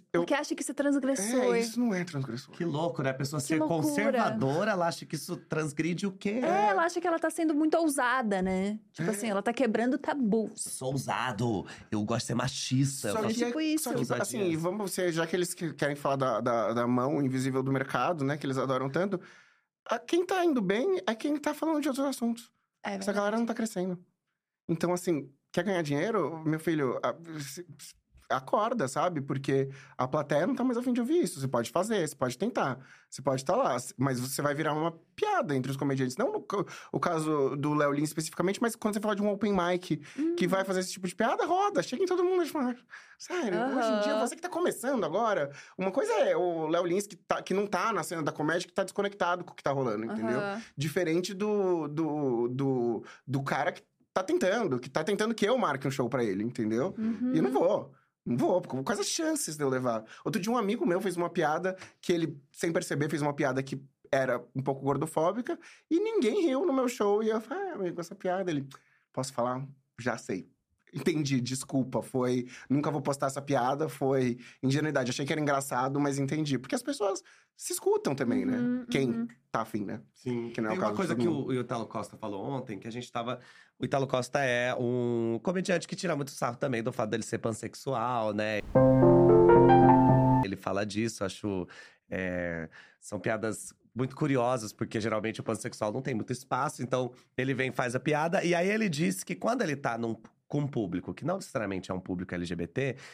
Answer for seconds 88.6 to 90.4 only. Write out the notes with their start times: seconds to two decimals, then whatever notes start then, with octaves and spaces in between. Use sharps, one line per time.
88.75 C3 C5
89.02 F3 D5
89.29 F3 A4
89.49 A#4
89.55 C3
89.69 G5
89.81 C3 G5
89.89 A5
90.09 C3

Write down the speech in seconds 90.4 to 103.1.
Ele fala disso, acho. é, São piadas muito curiosas, porque geralmente o pansexual não tem muito espaço, então ele vem e faz a piada. E aí ele disse que quando ele tá num, com um público que não necessariamente é um público LGBT,